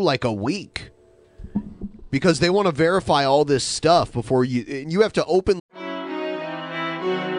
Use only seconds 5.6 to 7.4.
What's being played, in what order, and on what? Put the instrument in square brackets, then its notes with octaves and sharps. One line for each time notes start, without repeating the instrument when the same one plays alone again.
[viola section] F#3 C#4 E4
D#4
E3 C4
E4
D#3 F#3 C4 F#4